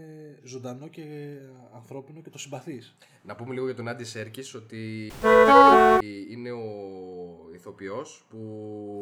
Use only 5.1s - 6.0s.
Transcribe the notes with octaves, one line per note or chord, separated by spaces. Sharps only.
A3 B4
C#4 C#5
B4
A4
A3 F#4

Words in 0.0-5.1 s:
ζωντανό και ανθρώπινο και το συμπαθείς. Να πούμε λίγο για τον Άντι Σέρκης ότι